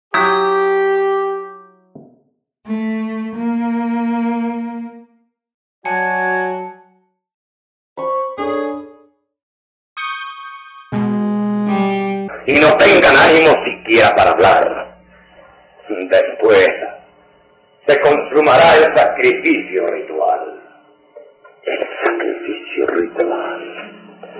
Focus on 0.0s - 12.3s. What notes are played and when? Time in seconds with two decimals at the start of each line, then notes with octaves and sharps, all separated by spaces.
0.14 F#3 E4 G4 D#6 G6
2.66 A3
3.35 A#3
5.85 F#3 F#4 D5 G#5 A5 C#7
7.97 C5 B5 C#6
8.38 D4 G#4 A4 C#5
9.97 C#6 D#6 G6
10.92 B2 G#3
11.67 G3